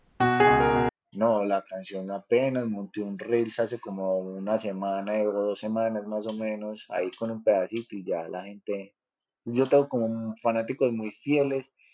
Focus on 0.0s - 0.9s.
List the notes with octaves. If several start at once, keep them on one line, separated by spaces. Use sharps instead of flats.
B2 F#4
G#4
C#2
A#4
B2